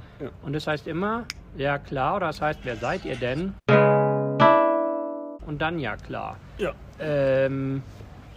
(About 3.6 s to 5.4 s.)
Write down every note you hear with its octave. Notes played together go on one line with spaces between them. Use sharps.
C#3 G#3 B3
D4 E4